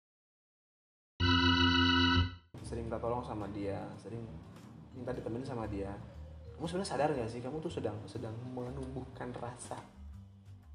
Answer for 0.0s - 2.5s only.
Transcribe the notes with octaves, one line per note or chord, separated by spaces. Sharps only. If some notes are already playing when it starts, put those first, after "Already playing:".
F2 B5 E6 F#6